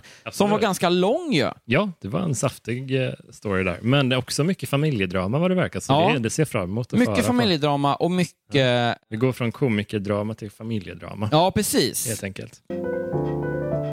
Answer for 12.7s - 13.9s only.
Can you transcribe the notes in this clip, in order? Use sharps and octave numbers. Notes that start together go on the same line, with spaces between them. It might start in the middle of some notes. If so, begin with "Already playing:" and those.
Already playing: G2 F3 C4
B4
C5
B4
D2 D3 F3 C4
B4
C5
D5
D3 E5